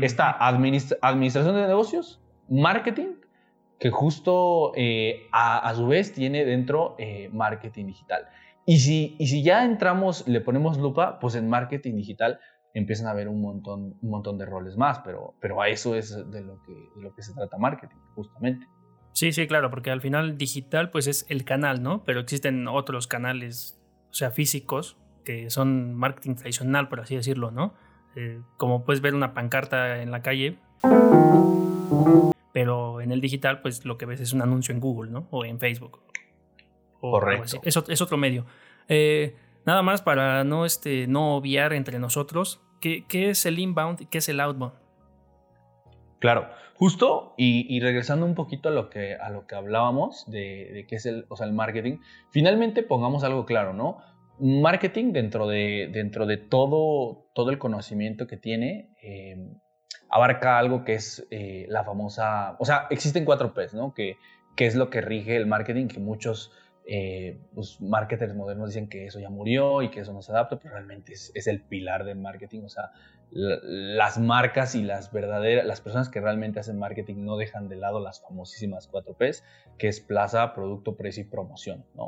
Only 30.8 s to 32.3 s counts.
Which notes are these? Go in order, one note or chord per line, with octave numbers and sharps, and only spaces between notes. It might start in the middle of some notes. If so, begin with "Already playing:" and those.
C4
A3 B3
D#3 F3
E3 F#3
D3
D#3
E3
D#3 F3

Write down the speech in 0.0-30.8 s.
esta administración de negocios, marketing, que justo eh, a, su vez tiene dentro eh, marketing digital. Y si, y si ya entramos, le ponemos lupa, pues en marketing digital empiezan a haber un montón, un montón de roles más, pero, pero a eso es de lo, que, de lo que se trata marketing, justamente. Sí, sí, claro, porque al final digital pues es el canal, ¿no? Pero existen otros canales, o sea, físicos, que son marketing tradicional, por así decirlo, ¿no? Eh, como puedes ver una pancarta en la calle,